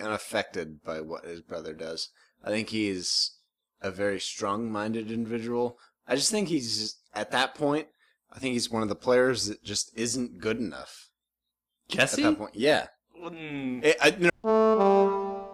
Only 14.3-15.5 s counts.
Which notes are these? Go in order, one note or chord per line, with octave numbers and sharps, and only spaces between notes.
A3
G3